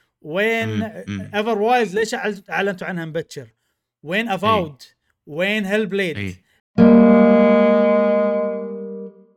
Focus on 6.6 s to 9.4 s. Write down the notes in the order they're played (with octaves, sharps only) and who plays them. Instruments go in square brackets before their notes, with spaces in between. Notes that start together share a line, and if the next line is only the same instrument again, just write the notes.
[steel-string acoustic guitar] G3 A#3 [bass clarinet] G#3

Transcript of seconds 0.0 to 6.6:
وين. Everwild ليش أعل- أعلنتوا عنها مبكر؟ وين Avowed؟ وين Hellblade؟ اي